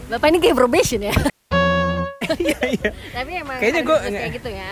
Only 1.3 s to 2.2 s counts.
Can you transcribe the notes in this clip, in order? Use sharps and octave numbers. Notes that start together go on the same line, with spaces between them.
E2 F3 C#5